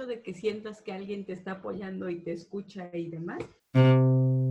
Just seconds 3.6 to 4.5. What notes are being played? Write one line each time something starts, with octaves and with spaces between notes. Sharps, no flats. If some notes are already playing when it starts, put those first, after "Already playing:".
C3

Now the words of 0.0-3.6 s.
de que sientas que alguien te está apoyando y te escucha y demás,